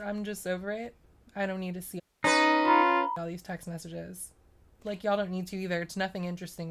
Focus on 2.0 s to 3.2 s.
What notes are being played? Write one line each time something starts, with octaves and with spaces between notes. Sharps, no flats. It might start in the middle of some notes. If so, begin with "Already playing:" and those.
C#4 D#4 B4
F4 A#5 B5